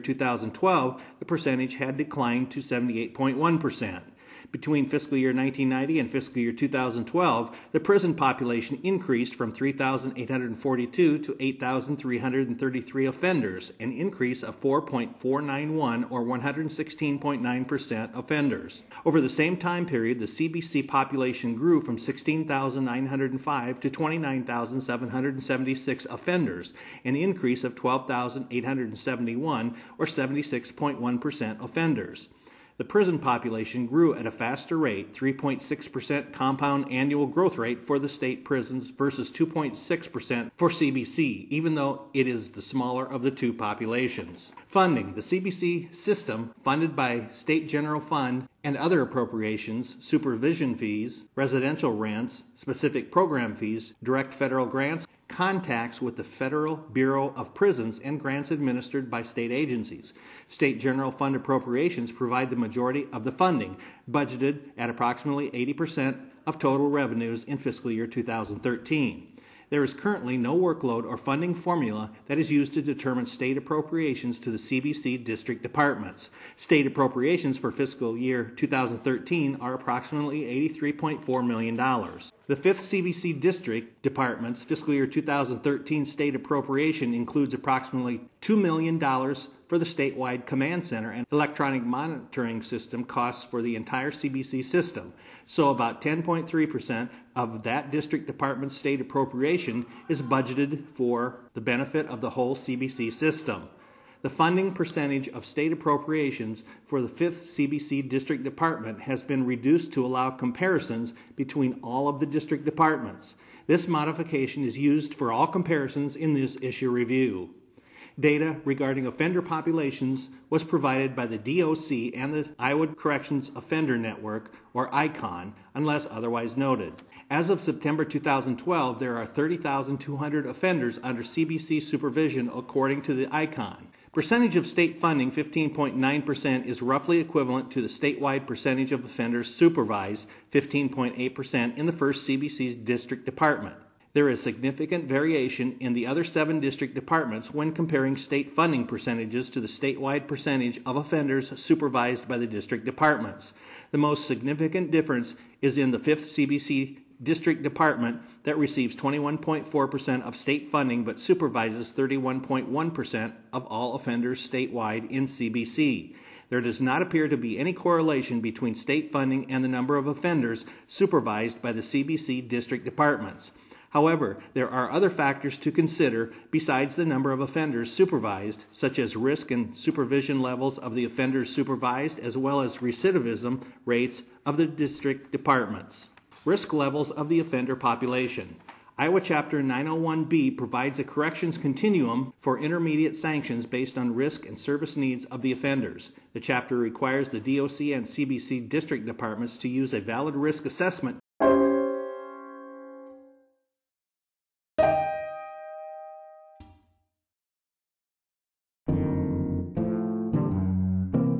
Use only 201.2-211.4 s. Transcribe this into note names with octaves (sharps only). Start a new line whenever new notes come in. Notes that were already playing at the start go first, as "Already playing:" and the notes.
C#4 E4 G4 C5 C#5
D#5 G5
F#1 F2 D3 D#3
A2 F3
A#2 D3 E3 G3
F#2
C3 E3 A#3 C4